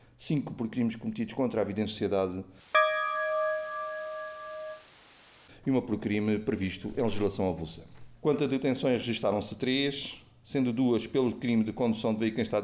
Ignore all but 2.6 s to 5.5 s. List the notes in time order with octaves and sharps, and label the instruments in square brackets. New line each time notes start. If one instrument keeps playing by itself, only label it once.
[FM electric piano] D#5 D6 G#6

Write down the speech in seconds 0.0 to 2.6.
cinco por crimes cometidos contra a vida em sociedade